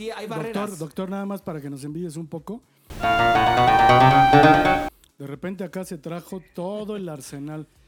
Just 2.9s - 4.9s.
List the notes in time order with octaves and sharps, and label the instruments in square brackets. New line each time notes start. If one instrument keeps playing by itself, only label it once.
[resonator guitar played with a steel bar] A2 [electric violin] F5
[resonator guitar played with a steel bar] A#2
[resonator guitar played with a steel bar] A2 [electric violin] F#5
[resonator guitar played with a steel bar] A#2
B2
[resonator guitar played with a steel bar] A2 [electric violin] G5
[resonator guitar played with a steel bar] A#2
B2
C3
C#3
D3
D#3
F3
F#3